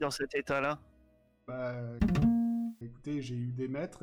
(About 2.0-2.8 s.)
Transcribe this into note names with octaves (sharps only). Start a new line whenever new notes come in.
G#3
F3
D3
A#3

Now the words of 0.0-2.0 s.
dans cet état-là? Bah,